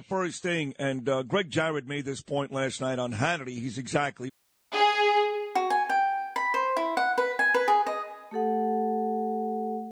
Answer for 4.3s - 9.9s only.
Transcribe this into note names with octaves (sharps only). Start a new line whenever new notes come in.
G#4
F#4
G#5
G5
B5
C5
E4
F#5
B4
G#5
B4
G#4
D#5
A3 G4 A4 F#5